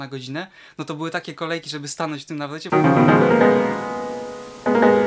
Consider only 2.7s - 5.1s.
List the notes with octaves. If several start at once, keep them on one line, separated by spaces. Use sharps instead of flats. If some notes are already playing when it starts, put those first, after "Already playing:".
D#3 F#3
C#3 F3
B2 D#3
F3 G#3
B3
A#3
G#3 B3
G#3 B3
A#3
G#3 B3